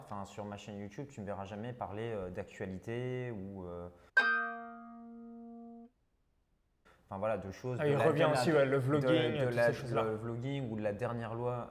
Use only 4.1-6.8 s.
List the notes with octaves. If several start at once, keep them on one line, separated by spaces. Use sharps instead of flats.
A#3 A4 D#6 G6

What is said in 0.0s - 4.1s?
Enfin, sur ma chaîne YouTube, tu ne me verras jamais parler euh, d'actualité ou euh,